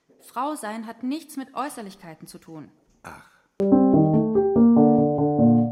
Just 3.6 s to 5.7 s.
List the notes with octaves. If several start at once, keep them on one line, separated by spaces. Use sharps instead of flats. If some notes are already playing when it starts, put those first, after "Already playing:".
Already playing: G3
C4
D#3
A3
G4
A#3
D3
D3
D3
A#2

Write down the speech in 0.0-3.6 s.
Frau sein hat nichts mit Äußerlichkeiten zu tun. Ach,